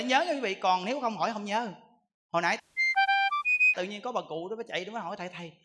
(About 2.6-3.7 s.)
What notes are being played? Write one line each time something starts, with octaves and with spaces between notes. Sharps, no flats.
C7
G5
G5
D6
D#7
D#7